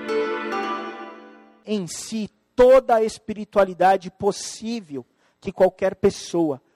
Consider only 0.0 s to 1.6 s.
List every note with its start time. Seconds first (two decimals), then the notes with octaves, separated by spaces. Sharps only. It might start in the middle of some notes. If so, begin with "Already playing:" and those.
Already playing: A3 D4 F4 B4
0.08 A4
0.52 G4
0.63 E4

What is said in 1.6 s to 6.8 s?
em si toda a espiritualidade possível que qualquer pessoa